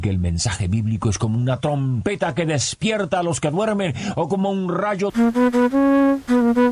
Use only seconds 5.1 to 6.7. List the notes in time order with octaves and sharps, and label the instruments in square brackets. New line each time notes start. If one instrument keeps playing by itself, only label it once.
[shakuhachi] A#3
B3
B3
C#4
B3
A#3
B3